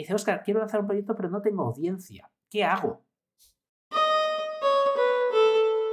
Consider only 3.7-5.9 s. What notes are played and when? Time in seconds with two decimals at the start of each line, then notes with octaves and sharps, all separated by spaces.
3.92 D#5
4.62 C#5
4.97 B4
5.32 A4